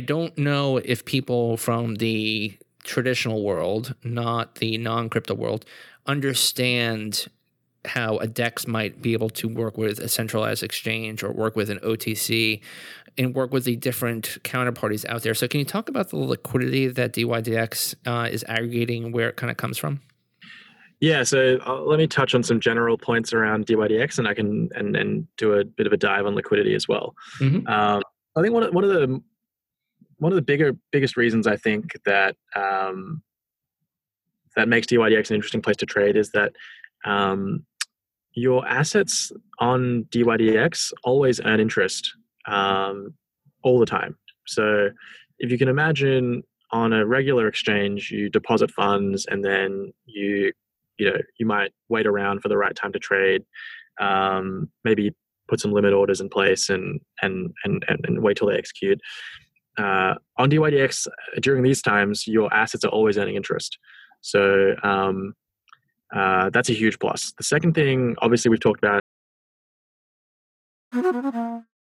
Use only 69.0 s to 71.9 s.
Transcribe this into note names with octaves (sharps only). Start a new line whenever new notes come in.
B3
F#4
B3
C#4
A#3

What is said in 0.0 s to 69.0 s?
don't know if people from the traditional world, not the non crypto world, understand how a DEX might be able to work with a centralized exchange or work with an OTC and work with the different counterparties out there. So, can you talk about the liquidity that DYDX uh, is aggregating, where it kind of comes from? Yeah, so uh, let me touch on some general points around DYDX, and I can and, and do a bit of a dive on liquidity as well. Mm-hmm. Um, I think one of, one of the one of the bigger biggest reasons I think that um, that makes DYDX an interesting place to trade is that um, your assets on DYDX always earn interest um, all the time. So if you can imagine on a regular exchange, you deposit funds and then you you know you might wait around for the right time to trade um, maybe put some limit orders in place and and and and, and wait till they execute. Uh, on dydx during these times your assets are always earning interest. So um, uh, that's a huge plus. The second thing obviously we've talked about